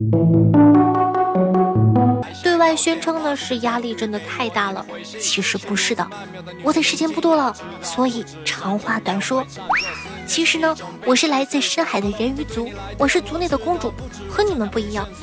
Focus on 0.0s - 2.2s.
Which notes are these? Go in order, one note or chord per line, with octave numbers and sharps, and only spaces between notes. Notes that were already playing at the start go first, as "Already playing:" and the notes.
Already playing: A2
E3
A2
D4
F#4
F#4
F#4
F#3
F#4
A2
B3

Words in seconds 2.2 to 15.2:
对外宣称呢是压力真的太大了，其实不是的，我的时间不多了，所以长话短说。其实呢，我是来自深海的人鱼族，我是族内的公主，和你们不一样。